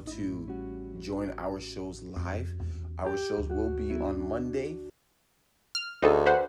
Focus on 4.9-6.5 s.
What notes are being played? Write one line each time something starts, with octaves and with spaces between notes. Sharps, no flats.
F6
D2 D#4 G#4 A4
B4 C5 F#5